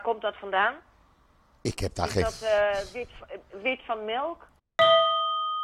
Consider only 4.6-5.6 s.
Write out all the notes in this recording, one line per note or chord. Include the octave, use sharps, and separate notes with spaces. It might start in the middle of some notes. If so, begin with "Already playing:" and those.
E5 D#6 G7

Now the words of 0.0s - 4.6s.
komt dat vandaan? Ik heb daar is geen... dat uh, wit, wit, van melk?